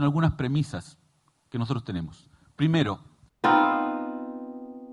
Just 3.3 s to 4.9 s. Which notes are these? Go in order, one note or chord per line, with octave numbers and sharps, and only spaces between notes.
B3 C4 D#4 F4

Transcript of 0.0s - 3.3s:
algunas premisas que nosotros tenemos. Primero,